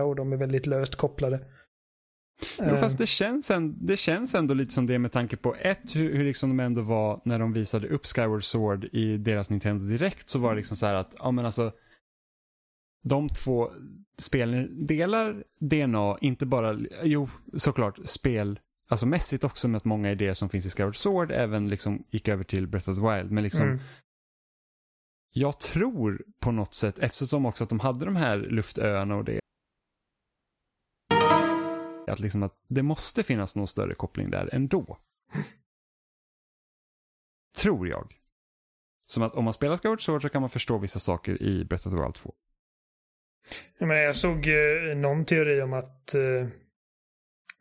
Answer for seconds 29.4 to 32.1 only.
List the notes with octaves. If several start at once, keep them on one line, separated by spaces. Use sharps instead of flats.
A#4
D#5
E4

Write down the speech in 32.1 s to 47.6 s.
att, liksom att det måste finnas någon större koppling där ändå. tror jag. Som att om man spelar Skyward Sword så kan man förstå vissa saker i Breath of the Wild 2. Jag, menar, jag såg eh, någon teori om att eh,